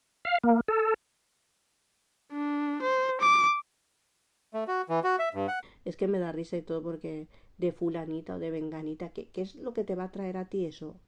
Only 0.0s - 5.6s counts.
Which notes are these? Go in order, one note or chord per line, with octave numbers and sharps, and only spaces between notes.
F5
A#3
A4
D4
C5
D6
A3
F#4
E3
F#4
E5
G2
F#5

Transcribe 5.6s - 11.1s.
Es que me da risa y todo porque de fulanita o de venganita, ¿qué, ¿qué es lo que te va a traer a ti eso?